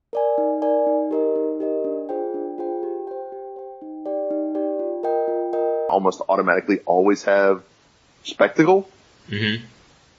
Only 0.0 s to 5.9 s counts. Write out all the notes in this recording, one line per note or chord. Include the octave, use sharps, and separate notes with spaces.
A#4 D5 G#5
D#4
A#4 D5 G#5
D#4
G4 A#4 D#5
D#4
G4 A#4 D#5
D4
F4 G#4 C5 G5
D4
F4 G#4 C5 G5
G4
C5 G5
G4
C5 G5
D#4
G4 D5 G5
D#4
G4 D5 G5
F4
A#4 D#5 G5
F4
A#4 D#5 G5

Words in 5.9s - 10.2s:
almost automatically always have spectacle. Mm-hmm.